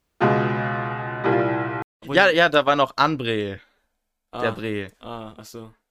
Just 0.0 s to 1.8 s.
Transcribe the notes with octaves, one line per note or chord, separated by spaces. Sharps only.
C#2 B2 G#3 F4
C2 A#2 G3 E4
F4
E4